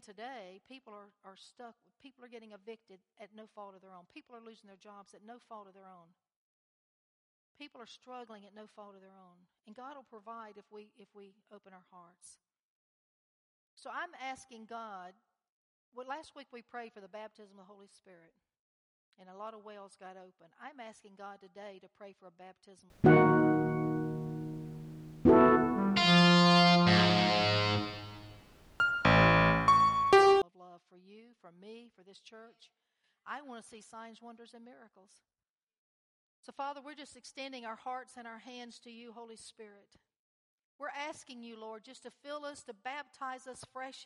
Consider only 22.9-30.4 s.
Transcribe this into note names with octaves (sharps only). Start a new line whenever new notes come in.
D#3 A#3 D#4 F#4 F#5
B3 E4 F#4 A4
G3
F3 F4
G#2
F6
A1
C#6
G4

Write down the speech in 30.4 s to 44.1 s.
of love for you, for me, for this church. I want to see signs, wonders, and miracles. So, Father, we're just extending our hearts and our hands to you, Holy Spirit. We're asking you, Lord, just to fill us, to baptize us fresh